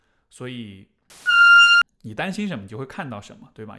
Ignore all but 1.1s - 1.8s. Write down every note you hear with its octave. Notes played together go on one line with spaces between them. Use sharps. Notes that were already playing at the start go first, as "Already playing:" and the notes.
F6